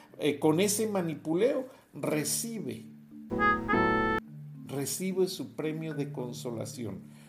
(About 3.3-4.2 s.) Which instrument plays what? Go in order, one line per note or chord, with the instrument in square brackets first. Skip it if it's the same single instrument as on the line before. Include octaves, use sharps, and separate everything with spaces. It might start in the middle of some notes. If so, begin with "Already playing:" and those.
Already playing: [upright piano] A2 F#3 B3 E4
[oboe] G#4
G#4
[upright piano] A2 F#3 B3 E4 [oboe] A4